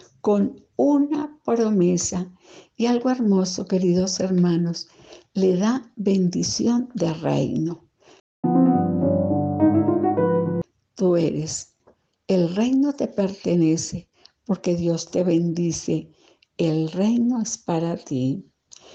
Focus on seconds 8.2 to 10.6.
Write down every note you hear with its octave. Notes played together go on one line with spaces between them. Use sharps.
F3 B3
C4
B3
G2
G2 C#4
D3
G#2 D#4
E4
G#2 F4
F#4
F3 B4
F3